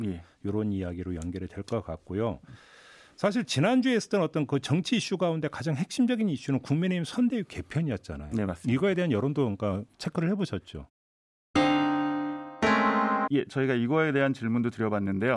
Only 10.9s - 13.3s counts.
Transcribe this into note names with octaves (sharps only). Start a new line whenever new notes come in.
D3 C4 D#4 F5
G#3 A3 C4 C#4 A#4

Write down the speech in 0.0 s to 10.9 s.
예. 이런 이야기로 연결이 될 것 같고요. 사실 지난주에 있었던 어떤 그 정치 이슈 가운데 가장 핵심적인 이슈는 국민의힘 선대위 개편이었잖아요. 네, 맞습니다. 이거에 대한 여론도 그러니까 체크를 해보셨죠.